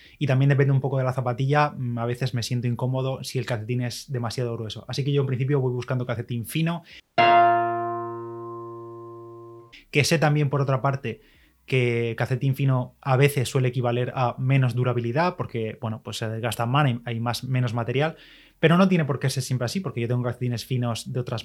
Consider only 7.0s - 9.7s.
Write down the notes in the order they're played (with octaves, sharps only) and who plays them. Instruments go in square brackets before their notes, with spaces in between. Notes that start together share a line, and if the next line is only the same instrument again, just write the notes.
[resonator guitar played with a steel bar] A#2 F5